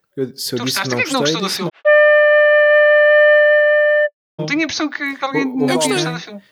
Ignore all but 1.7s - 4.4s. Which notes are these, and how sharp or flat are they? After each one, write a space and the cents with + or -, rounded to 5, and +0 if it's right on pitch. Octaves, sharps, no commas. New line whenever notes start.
D5 +30